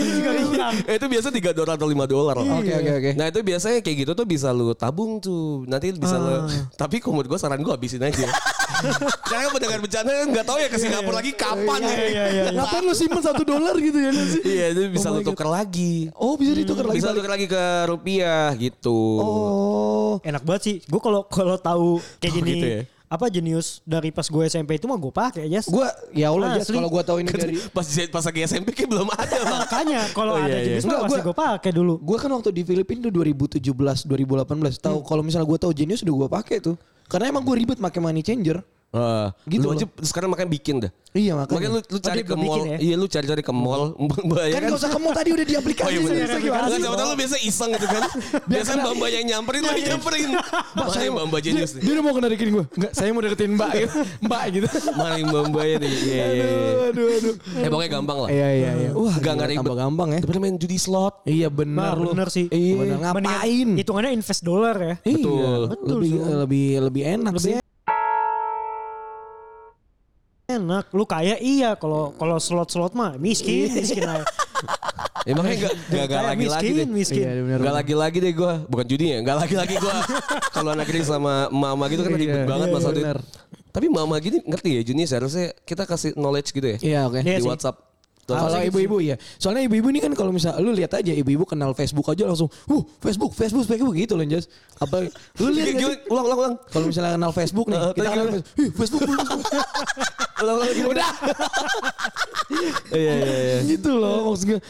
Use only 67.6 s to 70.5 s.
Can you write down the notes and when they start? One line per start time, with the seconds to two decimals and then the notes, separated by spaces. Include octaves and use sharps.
67.88 A4 A#4 C#5 E5